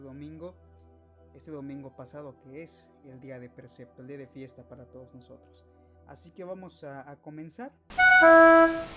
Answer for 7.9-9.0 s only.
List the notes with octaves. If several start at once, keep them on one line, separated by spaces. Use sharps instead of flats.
F#5
F#5
E4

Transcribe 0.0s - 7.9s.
domingo, este domingo pasado que es el día de precepto, el día de fiesta para todos nosotros. Así que vamos a, a comenzar,